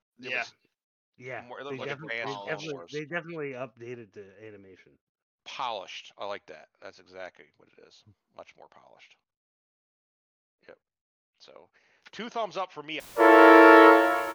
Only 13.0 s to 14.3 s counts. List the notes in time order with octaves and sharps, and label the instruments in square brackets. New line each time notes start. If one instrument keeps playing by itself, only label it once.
[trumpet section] E4 F4 A4 A#4 C#5